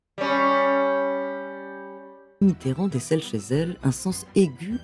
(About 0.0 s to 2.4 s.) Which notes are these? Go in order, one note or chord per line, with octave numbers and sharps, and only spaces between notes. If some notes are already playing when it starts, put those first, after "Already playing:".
G3 C#4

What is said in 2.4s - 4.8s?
Mitterrand décèle chez elle un sens aigu